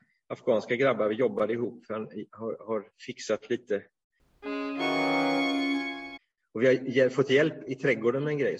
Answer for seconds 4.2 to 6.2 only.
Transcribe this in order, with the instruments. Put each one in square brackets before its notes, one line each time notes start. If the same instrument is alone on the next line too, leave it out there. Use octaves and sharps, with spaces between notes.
[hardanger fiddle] G#3 [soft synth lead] C#4
[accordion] D#3 E3 F#3 [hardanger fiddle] F4 C#6
[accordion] G#5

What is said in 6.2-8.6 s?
och vi har fått hjälp i trädgården med en grej.